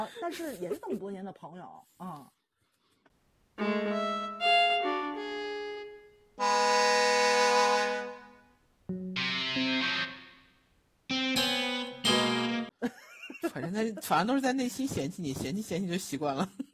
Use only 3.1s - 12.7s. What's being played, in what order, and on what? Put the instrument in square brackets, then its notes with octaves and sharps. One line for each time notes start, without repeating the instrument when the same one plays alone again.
[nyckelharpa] G#3 A3
E5
G#4 F5
D4 F#4
G#4
[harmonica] G#3 B3
[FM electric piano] F#3
[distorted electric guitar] C3
[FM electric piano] C4 G#6
[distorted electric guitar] F3 F#3 [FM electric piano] C#6 G6
[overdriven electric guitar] C4
[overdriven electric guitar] B3 [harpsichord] C4 C#5 G#5
[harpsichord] B2 G#3 C6 [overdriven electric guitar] A#3